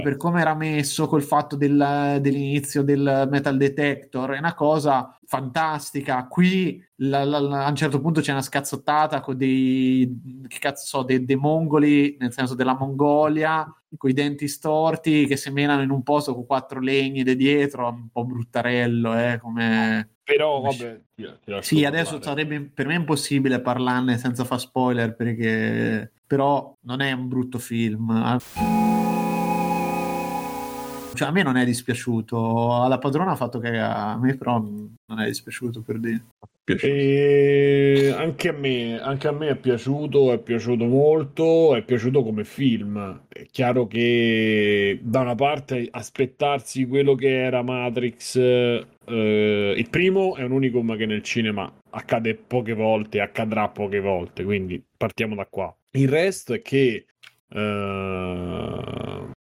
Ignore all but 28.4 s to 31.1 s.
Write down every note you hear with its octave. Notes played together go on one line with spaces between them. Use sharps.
E2 C#3 F3 A3 B3 G#5